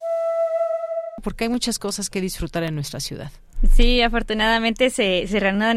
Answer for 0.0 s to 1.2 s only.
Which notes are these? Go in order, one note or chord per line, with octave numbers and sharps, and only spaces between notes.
E5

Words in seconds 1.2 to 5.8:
porque hay muchas cosas que disfrutar en nuestra ciudad. Sí, afortunadamente se, se reanudan